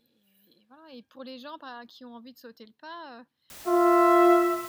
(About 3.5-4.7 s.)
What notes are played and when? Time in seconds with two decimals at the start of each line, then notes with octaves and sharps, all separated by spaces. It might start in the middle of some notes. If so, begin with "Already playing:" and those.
3.67 F4 E5